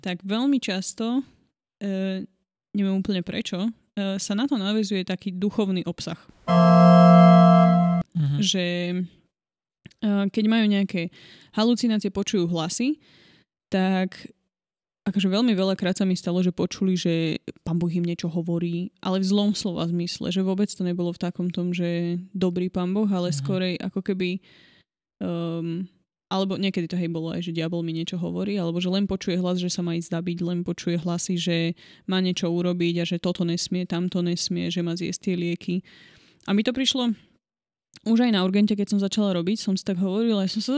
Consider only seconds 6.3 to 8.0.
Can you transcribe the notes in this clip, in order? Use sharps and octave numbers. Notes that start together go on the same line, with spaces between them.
F3 A#3 E5 C6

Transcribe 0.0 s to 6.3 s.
tak veľmi často uh, neviem úplne prečo, uh, sa na to navezuje taký duchovný obsah.